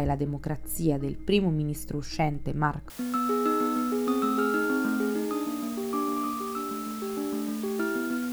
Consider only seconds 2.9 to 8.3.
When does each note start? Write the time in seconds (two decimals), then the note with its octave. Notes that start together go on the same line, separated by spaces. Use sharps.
2.99 B3
3.14 B3 E6
3.29 G#4
3.46 D#4 E6
3.61 B3
3.76 B3
3.92 G#4
4.07 C4 D#6
4.22 A3 E6
4.38 G#4 F6
4.54 D#4 F6
4.69 C4
4.85 A3
5.00 G#4
5.16 D#4
5.31 D4 D#6
5.46 A#3
5.63 A#3
5.77 G4
5.93 D4 D6
6.08 A#3
6.17 D6
6.24 A#3 D#6
6.40 G4
6.55 D4 E6
6.71 A3
6.86 A3
7.02 G4
7.17 D4
7.33 A3
7.48 A3
7.63 G4
7.79 E4 F6
7.95 B3
8.10 B3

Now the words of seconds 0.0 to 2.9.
la Democrazia del primo ministro uscente Mark